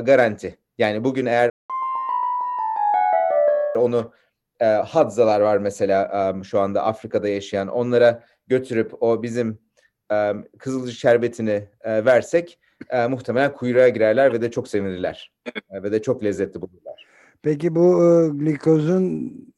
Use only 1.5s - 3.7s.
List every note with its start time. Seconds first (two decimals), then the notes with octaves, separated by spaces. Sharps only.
1.70 C6
1.82 A#5
1.95 A#5
2.09 B5
2.23 B5
2.41 A#5
2.59 A5
2.76 G#5
2.94 F#5
3.13 E5
3.30 D5
3.48 C#5